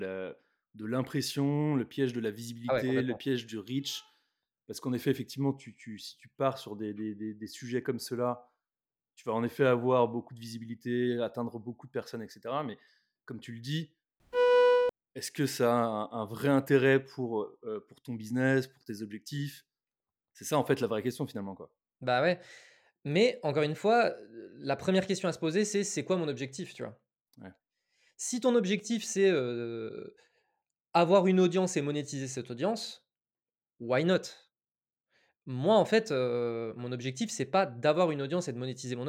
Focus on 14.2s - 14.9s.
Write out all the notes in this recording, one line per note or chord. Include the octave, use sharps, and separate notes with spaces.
B4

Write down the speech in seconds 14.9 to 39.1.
est-ce que ça a un, vrai intérêt pour, euh, pour ton business, pour tes objectifs? C'est ça en fait la vraie question finalement. Quoi. Bah ouais. Mais encore une fois, la première question à se poser, c'est c'est quoi mon objectif, tu vois? Si ton objectif, c'est euh, avoir une audience et monétiser cette audience, why not? Moi, en fait, euh, mon objectif, c'est pas d'avoir une audience et de monétiser mon